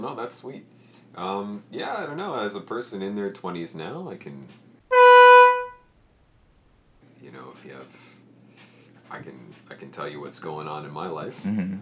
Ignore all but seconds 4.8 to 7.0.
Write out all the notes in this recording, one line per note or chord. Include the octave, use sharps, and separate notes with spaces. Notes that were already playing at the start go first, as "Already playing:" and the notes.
B4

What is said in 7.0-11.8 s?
know, if you have, I can I can tell you what's going on in my life. Mhm.